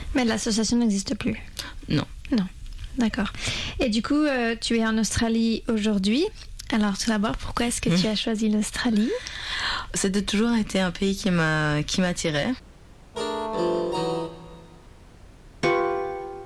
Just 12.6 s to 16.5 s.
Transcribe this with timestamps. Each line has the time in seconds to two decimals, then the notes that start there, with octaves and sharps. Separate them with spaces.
13.16 A3 D4 G#4 A#4
13.54 G2 F3
13.92 E3 F#3 D#4 A#5
15.63 F4 G4 B4 C#6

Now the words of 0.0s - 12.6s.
Mais l'association n'existe plus. Non. Non. D'accord. Et du coup, euh, tu es en Australie aujourd'hui. Alors, tout d'abord, pourquoi est-ce que tu as choisi l'Australie? C'était toujours été un pays qui m'a qui m'attirait.